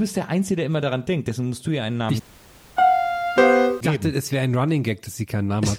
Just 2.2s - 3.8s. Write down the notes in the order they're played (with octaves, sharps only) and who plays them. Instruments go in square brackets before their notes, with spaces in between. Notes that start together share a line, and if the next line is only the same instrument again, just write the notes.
[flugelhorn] F5 [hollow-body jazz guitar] F#5
[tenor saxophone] B3 [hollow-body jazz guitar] G4 [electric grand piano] C5